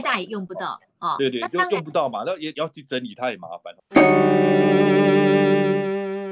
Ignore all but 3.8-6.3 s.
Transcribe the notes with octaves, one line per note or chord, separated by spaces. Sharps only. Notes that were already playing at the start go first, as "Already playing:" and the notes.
D3 F#3 G3 D#4 F#4 C#5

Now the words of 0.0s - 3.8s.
太大也用不到啊，对对，就用不到嘛，那也要去整理，它也麻烦。